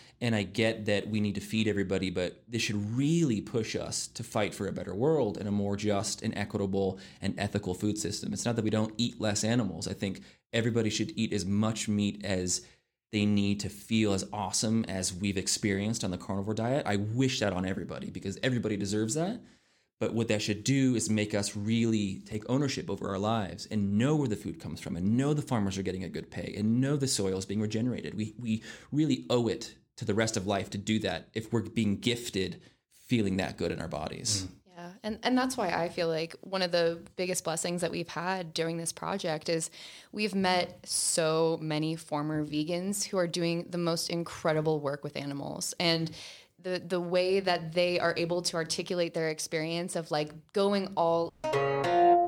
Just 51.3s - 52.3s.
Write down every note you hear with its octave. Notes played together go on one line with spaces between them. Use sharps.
D#4
A#2 C#3 C#4
F3 F#3 F4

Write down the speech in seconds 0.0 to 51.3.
and I get that we need to feed everybody, but this should really push us to fight for a better world and a more just and equitable and ethical food system. It's not that we don't eat less animals. I think everybody should eat as much meat as they need to feel as awesome as we've experienced on the carnivore diet. I wish that on everybody because everybody deserves that. But what that should do is make us really take ownership over our lives and know where the food comes from and know the farmers are getting a good pay and know the soil is being regenerated. We, we really owe it to the rest of life to do that if we're being gifted feeling that good in our bodies. Mm. Yeah. And and that's why I feel like one of the biggest blessings that we've had during this project is we've met so many former vegans who are doing the most incredible work with animals. And the the way that they are able to articulate their experience of like going all